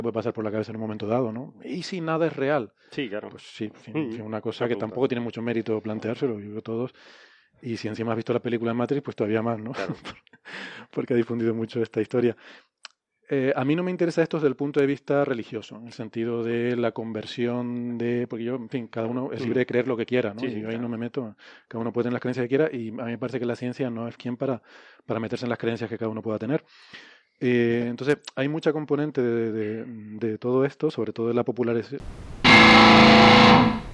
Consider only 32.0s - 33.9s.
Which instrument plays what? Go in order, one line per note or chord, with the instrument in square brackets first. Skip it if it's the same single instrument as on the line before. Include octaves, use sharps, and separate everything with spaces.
[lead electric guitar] E2 A2